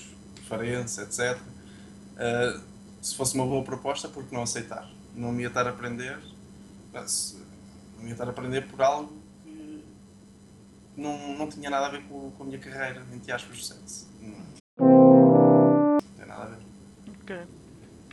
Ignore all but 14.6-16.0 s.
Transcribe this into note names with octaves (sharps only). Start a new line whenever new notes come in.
C3 E3 A#3 C4
D4